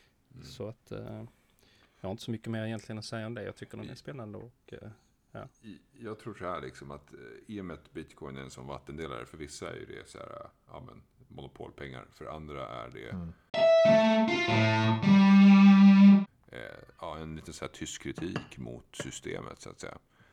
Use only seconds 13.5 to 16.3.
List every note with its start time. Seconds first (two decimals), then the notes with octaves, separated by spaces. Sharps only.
13.55 E5
13.85 A3
14.28 F4
14.48 A2
15.03 G3